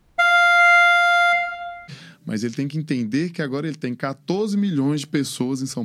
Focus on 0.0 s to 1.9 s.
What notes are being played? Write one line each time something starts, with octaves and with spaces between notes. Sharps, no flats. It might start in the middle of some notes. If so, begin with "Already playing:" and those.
F5